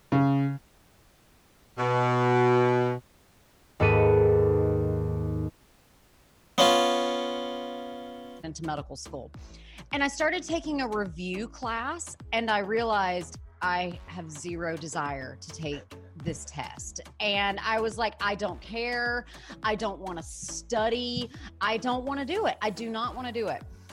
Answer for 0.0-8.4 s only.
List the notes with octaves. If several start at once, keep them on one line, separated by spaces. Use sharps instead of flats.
C#3
B2
D#2 G#2 A4 B4 C#7 D#7
B3 C#4 F4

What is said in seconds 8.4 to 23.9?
into medical school. And I started taking a review class and I realized I have zero desire to take this test. And I was like, I don't care. I don't want to study. I don't want to do it. I do not want to do it.